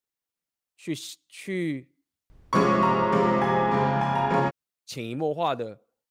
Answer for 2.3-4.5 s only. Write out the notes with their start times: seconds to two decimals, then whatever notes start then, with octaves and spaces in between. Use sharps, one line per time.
2.53 C3 F3 G#3 C#4 C#6
2.83 A#5
3.13 C3 F3 G#3
3.42 G#5
3.71 F2 C#3 G#3
4.01 G#5
4.15 A#5
4.30 C#3 F3 G#3 C#4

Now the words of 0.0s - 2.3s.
去去